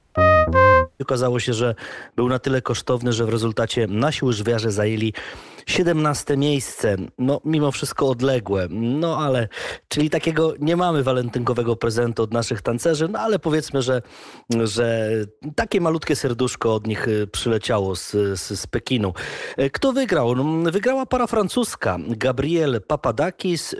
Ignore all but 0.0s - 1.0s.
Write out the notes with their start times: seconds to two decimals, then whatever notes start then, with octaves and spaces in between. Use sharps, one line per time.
0.17 F#2 D#5
0.36 E2
0.47 E2
0.54 F#2 C5
0.64 G2
0.73 E2